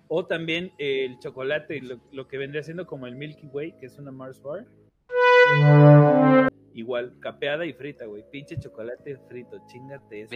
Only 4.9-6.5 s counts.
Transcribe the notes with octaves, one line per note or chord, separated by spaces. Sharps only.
B4
D3
C4